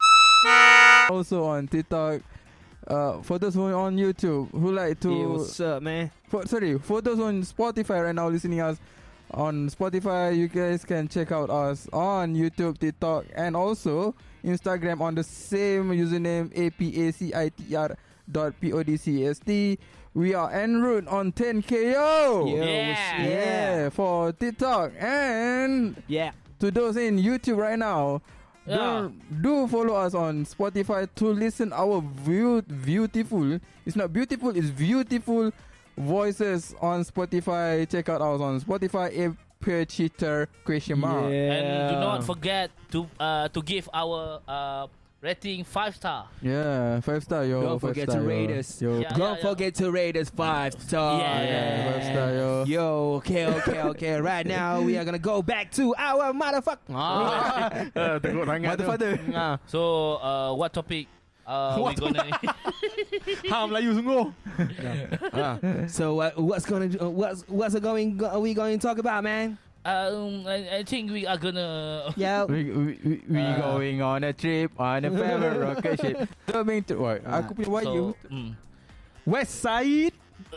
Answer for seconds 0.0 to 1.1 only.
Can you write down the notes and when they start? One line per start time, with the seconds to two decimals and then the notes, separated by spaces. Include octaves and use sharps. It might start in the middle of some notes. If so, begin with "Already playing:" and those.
0.02 E6
0.45 B3 A#4